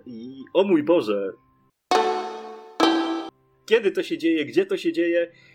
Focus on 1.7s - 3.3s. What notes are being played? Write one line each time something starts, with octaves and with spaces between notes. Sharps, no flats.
A3 F#4
E4 G4